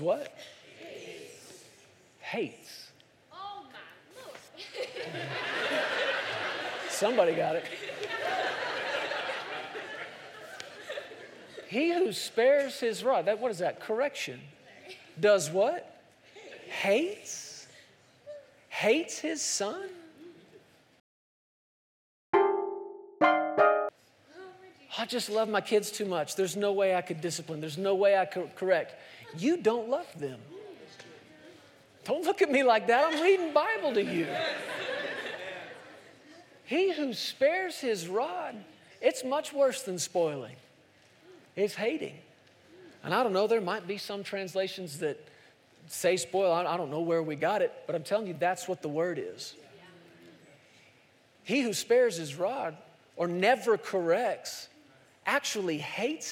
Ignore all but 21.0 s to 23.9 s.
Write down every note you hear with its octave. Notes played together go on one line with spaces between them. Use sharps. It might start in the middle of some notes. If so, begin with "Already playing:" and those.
F4 G4 G#4 A5 C6
D#4 D5 D#5 F5 F#5 C6
G#4 D5 D#5 F5 G5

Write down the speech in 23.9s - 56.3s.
I just love my kids too much. There's no way I could discipline. There's no way I could correct. You don't love them. Don't look at me like that. I'm reading Bible to you. He who spares his rod, it's much worse than spoiling. It's hating. And I don't know, there might be some translations that say spoil. I don't know where we got it, but I'm telling you, that's what the word is. He who spares his rod or never corrects actually hates